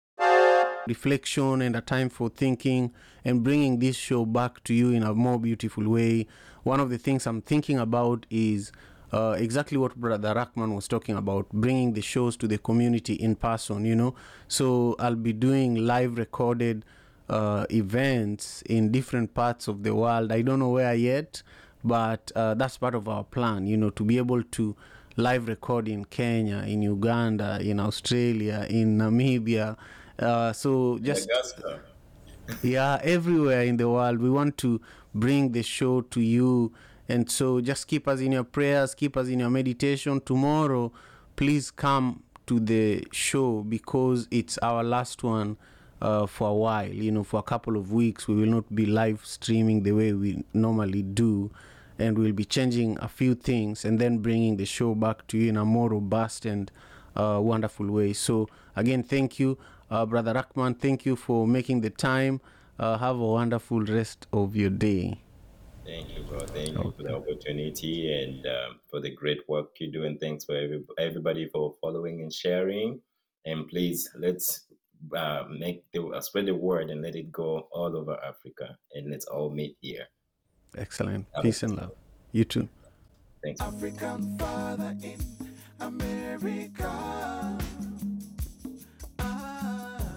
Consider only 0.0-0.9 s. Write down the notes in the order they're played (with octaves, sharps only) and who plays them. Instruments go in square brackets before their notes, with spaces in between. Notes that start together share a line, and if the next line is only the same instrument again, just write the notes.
[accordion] F#4 G#4 C5 D5 F5 A5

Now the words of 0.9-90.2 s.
reflection and a time for thinking and bringing this show back to you in a more beautiful way. One of the things i'm thinking about is uh, exactly what brother Rakman was talking about bringing the shows to the community in person you know. So i'll be doing live recorded uh, events in different parts of the world. I don't know where yet, but uh, that's part of our plan, you know, to be able to live record in Kenya, in Uganda, in Australia, in Namibia. Uh, so just Madagascar. yeah everywhere in the world we want to bring the show to you and so just keep us in your prayers keep us in your meditation tomorrow please come to the show because it's our last one uh, for a while you know for a couple of weeks we will not be live streaming the way we normally do and we'll be changing a few things and then bringing the show back to you in a more robust and uh, wonderful way. So, again, thank you, uh, Brother Rahman. Thank you for making the time. Uh, have a wonderful rest of your day. Thank you, bro. Thank you for the opportunity and um, for the great work you do. And thanks for every, everybody for following and sharing. And please, let's uh, make the uh, spread the word and let it go all over Africa. And let's all meet here. Excellent. Have Peace and love. You too. Thanks. African father in America. Ah,